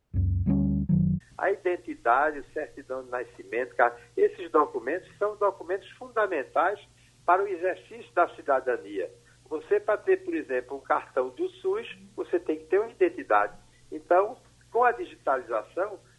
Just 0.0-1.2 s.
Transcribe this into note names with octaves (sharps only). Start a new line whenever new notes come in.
C#2 F#2
D2 G3 C4 C#4
F#1 D#3 F#3